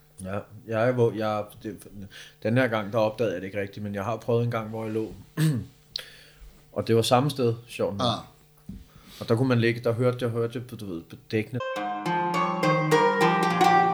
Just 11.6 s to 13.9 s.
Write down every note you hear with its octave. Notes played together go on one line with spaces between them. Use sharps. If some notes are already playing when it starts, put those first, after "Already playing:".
Already playing: C5
G#2
F3
G2 C#5
D#3 C5
G2 A#4
F3 G4
G4
A#2
F#4
G4